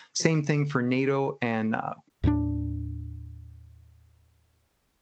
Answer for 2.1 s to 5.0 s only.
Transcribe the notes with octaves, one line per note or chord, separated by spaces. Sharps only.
D#2 A2 G3 D4